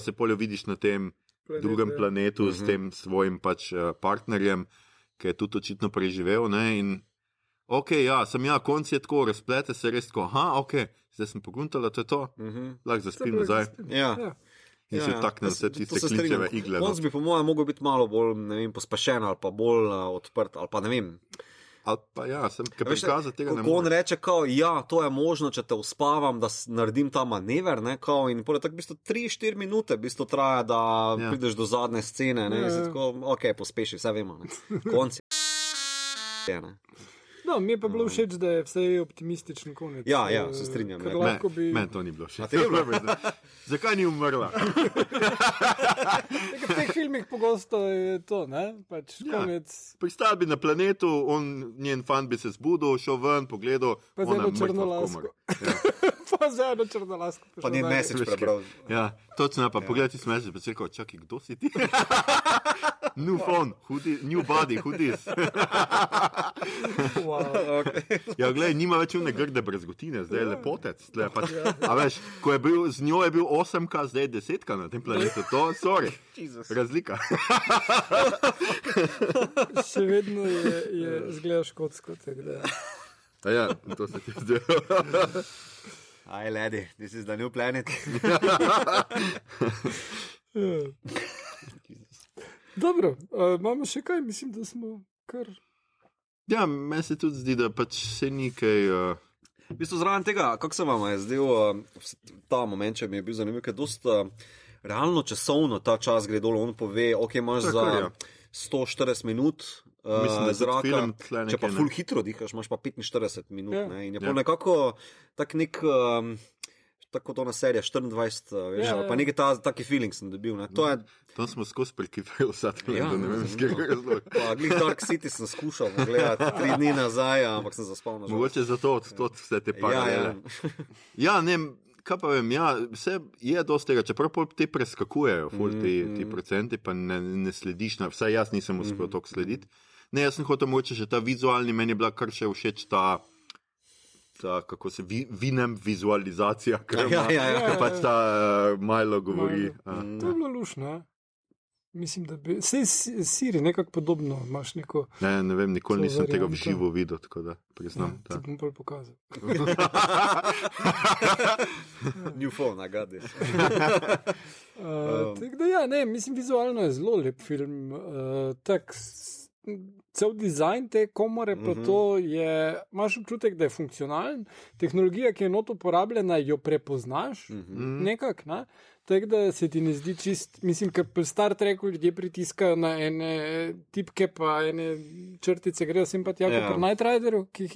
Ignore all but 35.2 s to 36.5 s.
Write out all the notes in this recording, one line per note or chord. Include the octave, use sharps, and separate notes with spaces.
D#4
C#4
A3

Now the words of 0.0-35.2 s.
se poljo vidiš na tem Planet, drugem ja. planetu Mhm. s tem svojim pač eh, partnerjem, ki je tudi očitno preživel, ne, in ok, ja, sem ja, konc je tako, razplete se res tako, aha, ok, zdaj sem pogruntala, to je to, Mhm. lahko zaspim nazaj. Ja. Ja. In se takne to se- vse tiste klinčeve igle, no. Konc bi, po mojem, mogel biti malo bolj ne vem, pospešen ali pa bolj uh, odprt. Ali pa ne vem. Ali pa ja, sem Veš, prikazati tega ne ko on reče, kao, ja, to je možno, če te uspavam, da naredim ta manever. Ne, kao, in pole tako v bistvu 3-4 minute v bistvu traja, da Ja. ja. prideš do zadnje scene. Ne, Ja, ja, ja. tako, ok, pospeši, vse vemo. Ne. Konc